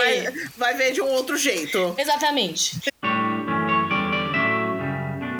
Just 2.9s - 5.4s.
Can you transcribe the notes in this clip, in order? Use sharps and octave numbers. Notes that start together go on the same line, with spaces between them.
A2 G3 D4 C#5
F#2 E3 A3 C#4
C#5
E2 D3 G3 C#4 D5
D5
A2 F#3 A3 C#4 E5
F#2 C#3 G3
B2 A3 D4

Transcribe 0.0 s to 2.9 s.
Vai, vai ver de um outro jeito. Exatamente.